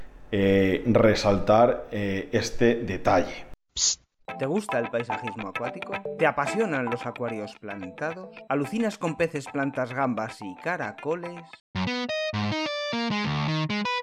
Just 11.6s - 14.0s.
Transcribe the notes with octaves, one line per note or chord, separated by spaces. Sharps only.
F#2
B3
D#5
G#2
D#4
D5
A#3
G#3
D2
D#3
G#3
B4